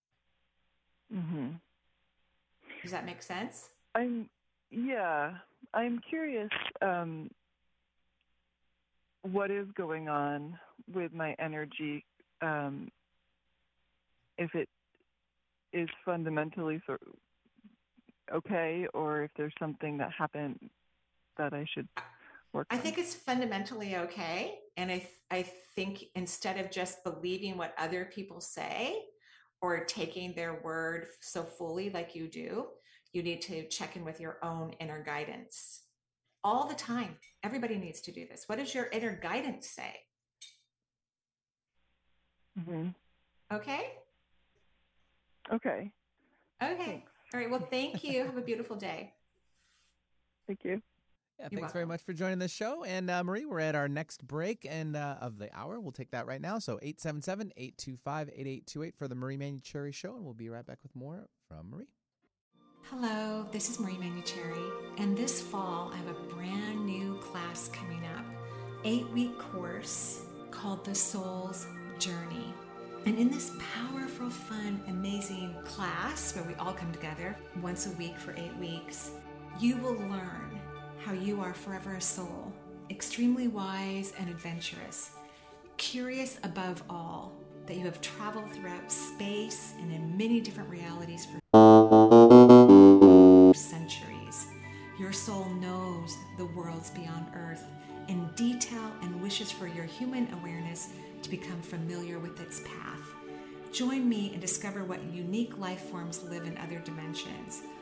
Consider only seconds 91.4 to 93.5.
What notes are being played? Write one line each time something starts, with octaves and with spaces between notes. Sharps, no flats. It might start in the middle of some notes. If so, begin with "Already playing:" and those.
A2
A2
A#2
B2
B2
G2
G2
F#2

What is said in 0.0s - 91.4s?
Mm-hmm. Does that make sense? I'm, yeah, I'm curious um, what is going on with my energy. Um, if it is fundamentally sort of okay, or if there's something that happened that I should work. I think it's fundamentally okay. And I, th- I think instead of just believing what other people say or taking their word so fully like you do, you need to check in with your own inner guidance all the time. Everybody needs to do this. What does your inner guidance say? Mm-hmm. Okay. Okay. Okay. Thanks. All right. Well, thank you. Have a beautiful day. Thank you. Yeah, You're thanks welcome. very much for joining the show. And uh, Marie, we're at our next break and uh, of the hour. We'll take that right now. So 877-825-8828 for the Marie Manuchehri Show, and we'll be right back with more from Marie. Hello, this is Marie Manuchehri, and this fall I have a brand new class coming up, eight-week course called The Soul's Journey. And in this powerful, fun, amazing class where we all come together once a week for eight weeks, you will learn how you are forever a soul, extremely wise and adventurous, curious above all, that you have traveled throughout space and in many different realities for